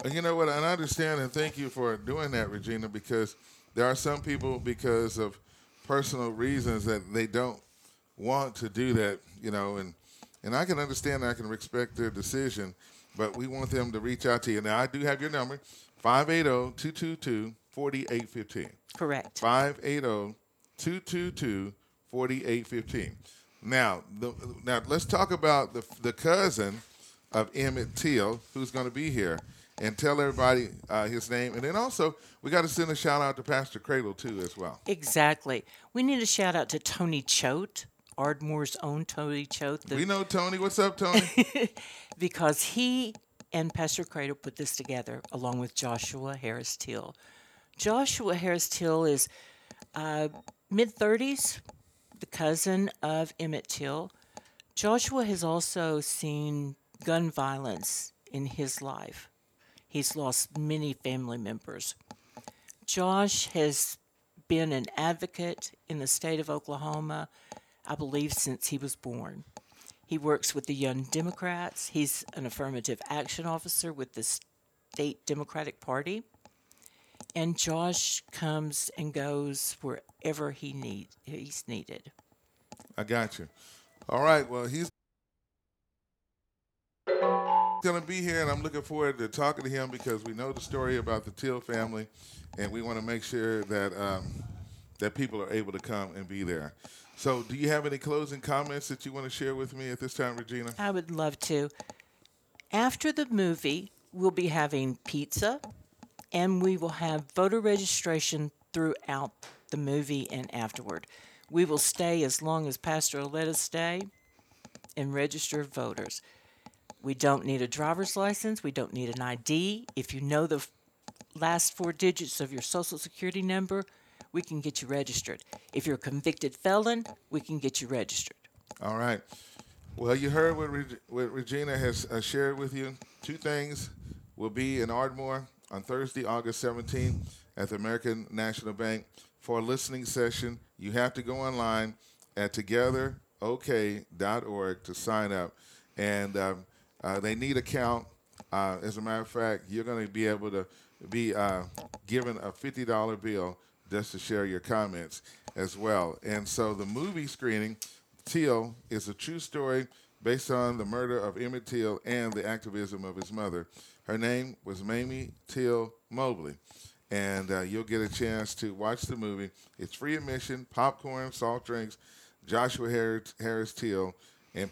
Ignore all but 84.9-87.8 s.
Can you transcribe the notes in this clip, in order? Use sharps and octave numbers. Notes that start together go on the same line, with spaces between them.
F#4 G#4 A4 C5 C#5
F#3 B4 G5 B5 C#6
G#5 A5 B5